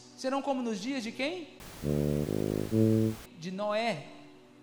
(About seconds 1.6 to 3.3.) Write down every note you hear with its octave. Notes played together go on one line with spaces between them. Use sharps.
D2
G#1
A2